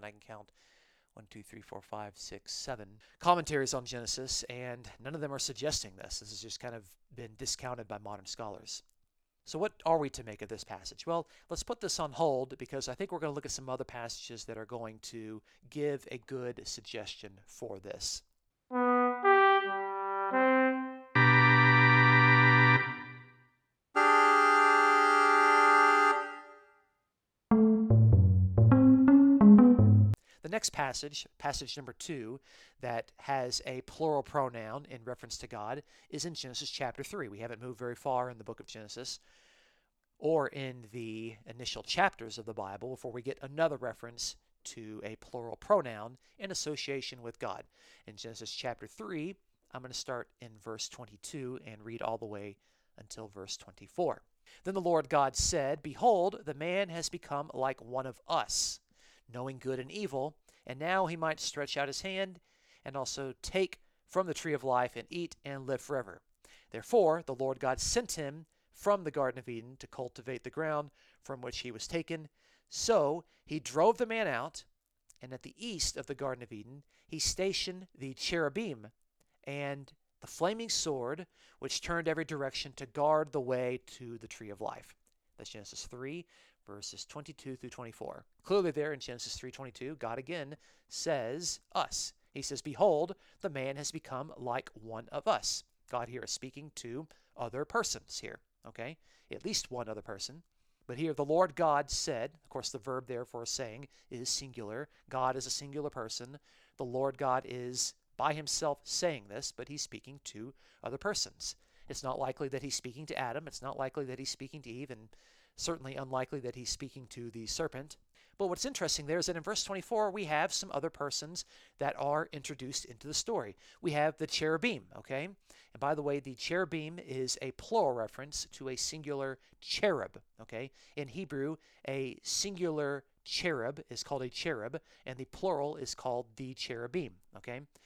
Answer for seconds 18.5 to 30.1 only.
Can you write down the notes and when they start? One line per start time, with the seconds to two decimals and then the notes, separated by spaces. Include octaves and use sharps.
18.73 B3
19.24 G4
19.67 G3
20.32 C4
21.15 B2 D4 G4 A#5 B5 D6
23.96 D4 G4 G#4 F6
27.51 A3
27.90 A2
28.13 F#2
28.58 A2
28.72 C4
29.08 C#4
29.41 G#3
29.58 B3
29.79 G#2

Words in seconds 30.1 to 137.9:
The next passage, passage number two, that has a plural pronoun in reference to God, is in Genesis chapter 3. We haven't moved very far in the book of Genesis or in the initial chapters of the Bible before we get another reference to a plural pronoun in association with God. In Genesis chapter 3, I'm going to start in verse 22 and read all the way until verse 24. Then the Lord God said, Behold, the man has become like one of us knowing good and evil, and now he might stretch out his hand and also take from the tree of life and eat and live forever. Therefore, the Lord God sent him from the Garden of Eden to cultivate the ground from which he was taken. So he drove the man out, and at the east of the Garden of Eden he stationed the cherubim and the flaming sword, which turned every direction to guard the way to the tree of life. That's Genesis 3, verses 22 through 24. Clearly there in Genesis 3:22, God again says us. He says, "Behold, the man has become like one of us." God here is speaking to other persons here, okay? At least one other person. But here the Lord God said, of course the verb there for saying is singular. God is a singular person. The Lord God is by himself saying this, but he's speaking to other persons. It's not likely that he's speaking to Adam. It's not likely that he's speaking to Eve, and certainly unlikely that he's speaking to the serpent. But what's interesting there is that in verse 24, we have some other persons that are introduced into the story. We have the cherubim, okay? And by the way, the cherubim is a plural reference to a singular cherub, okay? In Hebrew, a singular cherub is called a cherub, and the plural is called the cherubim, okay?